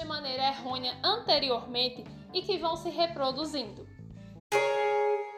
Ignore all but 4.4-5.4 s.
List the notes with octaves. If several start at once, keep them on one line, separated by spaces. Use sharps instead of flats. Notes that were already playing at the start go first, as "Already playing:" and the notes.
G#4 A#4 C#5